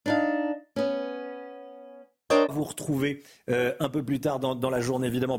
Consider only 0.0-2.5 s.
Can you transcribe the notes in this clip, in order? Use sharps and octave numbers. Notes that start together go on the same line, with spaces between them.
D4 D#4 F5
B3 C#4
D4 A#4 C5 C#5 D#5 G5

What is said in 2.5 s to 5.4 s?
vous retrouver euh, un peu plus tard dans, la journée évidemment